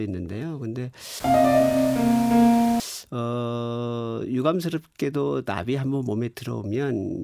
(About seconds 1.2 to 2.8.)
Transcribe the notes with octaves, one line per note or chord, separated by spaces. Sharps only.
C3 F5
D#5
D5
D#5
C3
A#3
A#3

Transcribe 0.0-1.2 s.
있는데요. 근데